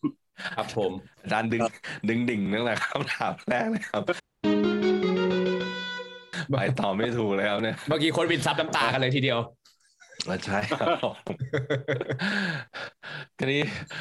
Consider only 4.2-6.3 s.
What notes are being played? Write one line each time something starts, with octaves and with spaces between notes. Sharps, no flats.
G#3 D#4
F4
F#4
F#3 G#4
A#4
B4
B4
B4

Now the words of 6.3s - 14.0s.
ไปต่อไม่ถูกแล้วเนี่ย เมื่อกี้คนบินซับน้ำตากันเลยทีเดียวใช่ครับทีนี้